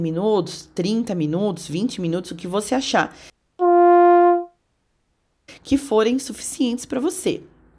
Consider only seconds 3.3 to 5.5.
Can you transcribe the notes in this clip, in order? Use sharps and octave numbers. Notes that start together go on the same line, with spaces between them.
F4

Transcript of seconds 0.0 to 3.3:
minutos, 30 minutos, 20 minutos, o que você achar